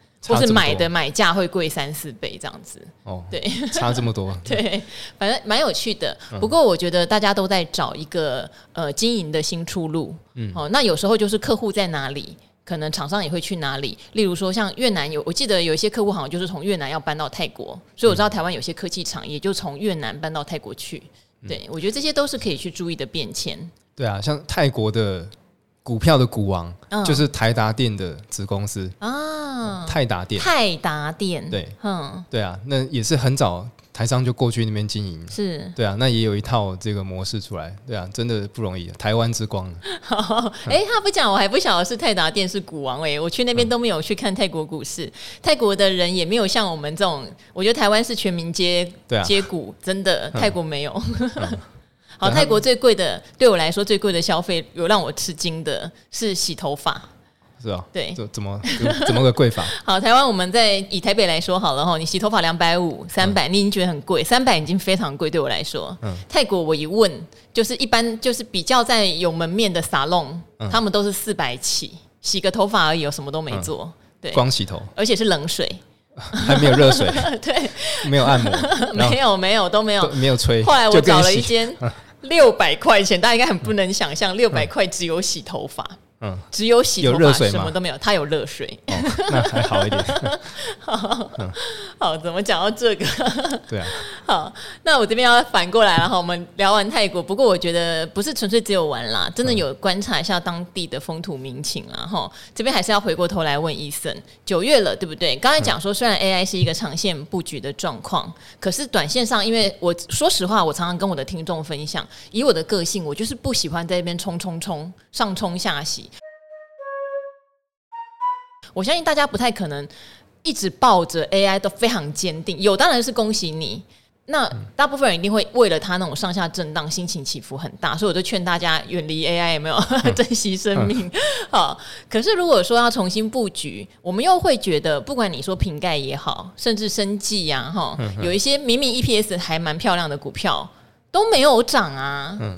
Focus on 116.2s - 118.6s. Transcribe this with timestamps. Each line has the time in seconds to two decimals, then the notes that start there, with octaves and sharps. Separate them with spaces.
116.21 D#5
116.49 D#5
116.78 C#5
117.92 A#5
118.20 B5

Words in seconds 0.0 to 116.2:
或是买的买价会贵三四倍这样子。哦， 对，差这么多。对，反正蛮有趣的。不过我觉得大家都在找一个呃经营的新出路。嗯，哦，那有时候就是客户在哪里。可能厂商也会去哪里？例如说，像越南有，我记得有一些客户好像就是从越南要搬到泰国，所以我知道台湾有些科技厂也就从越南搬到泰国去。对，我觉得这些都是可以去注意的变迁。对啊，像泰国的股票的股王就是台达电的子公司啊，泰达电，泰达电，对，嗯，对啊，那也是很早。台商就过去那边经营，是。对啊，那也有一套这个模式出来，对啊，真的不容易。台湾之光，哎、欸，他不讲，我还不晓得是泰达电视股王哎、欸，我去那边都没有去看泰国股市，泰国的人也没有像我们这种，我觉得台湾是全民皆皆股，真的，泰国没有。好，泰国最贵的，对我来说最贵的消费，有让我吃惊的是洗头发。是啊，对，怎怎么怎么个贵法？好，台湾我们在以台北来说好了哈，你洗头发两百五、三百，你已经觉得很贵，三百已经非常贵，对我来说。嗯，泰国我一问，就是一般就是比较在有门面的沙龙，嗯、他们都是四百起，洗个头发而已，有什么都没做，嗯、对，光洗头，而且是冷水，还没有热水，对，没有按摩，没有没有都没有，没有吹。后来我找了一间六百块钱，大家应该很不能想象，六百块只有洗头发。嗯，只有洗头发，什么都没有。他有热水，哦，那还好一点。好， 嗯、好，怎么讲到这个？对啊。好，那我这边要反过来了哈。我们聊完泰国，不过我觉得不是纯粹只有玩啦，真的有观察一下当地的风土民情啊哈。这边还是要回过头来问医生，九月了，对不对？刚才讲说，虽然 AI 是一个长线布局的状况，可是短线上，因为我说实话，我常常跟我的听众分享，以我的个性，我就是不喜欢在那边冲冲冲，上冲下洗。